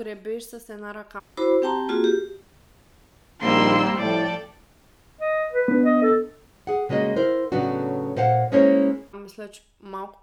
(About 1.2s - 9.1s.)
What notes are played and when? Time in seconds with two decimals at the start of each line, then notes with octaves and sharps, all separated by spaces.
1.37 E4 F#4 C5 B5 D6
1.62 C4 G4 G5 A5 A#5 C6
1.89 A#3 F4 F#4 G#4
2.04 G4
3.41 A#1 D#3 G3 A#3 C4 C6 E6
3.98 A2 F3 A4 D5 G5
5.21 D#5
5.53 B4
5.68 B3 D4
5.84 D#5
6.02 A4
6.67 G#4 F#5
6.89 C#3 G#3 A#3 F#4 D#5
7.16 E4 A#4 C5
7.52 A2 C#3 F#3 B3 D4 F#4
8.16 A#2 C5 F5 F#5
8.52 G#3 A#3 C#4 E4 C5 C#5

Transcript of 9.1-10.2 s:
мисля, че малко